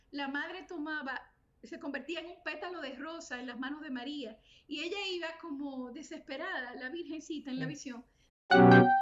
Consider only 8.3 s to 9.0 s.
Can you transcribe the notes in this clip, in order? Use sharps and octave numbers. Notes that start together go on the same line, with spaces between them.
B2 F#3 C#4 G4 F#5
G5